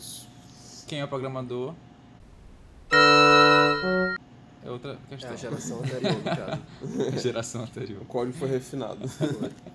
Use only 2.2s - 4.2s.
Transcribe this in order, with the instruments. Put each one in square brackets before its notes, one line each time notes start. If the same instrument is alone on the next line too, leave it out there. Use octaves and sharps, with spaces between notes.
[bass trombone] D3 [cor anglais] B4 [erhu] E6 [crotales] F6 A#6
[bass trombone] F#3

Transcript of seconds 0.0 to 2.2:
Isso. Quem é o programador